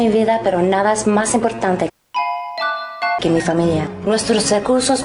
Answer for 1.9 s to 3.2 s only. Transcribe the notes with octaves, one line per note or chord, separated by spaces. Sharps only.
F5 G#5 B5
E5 A5 D6 F#6
F5 A5 C#6 F#6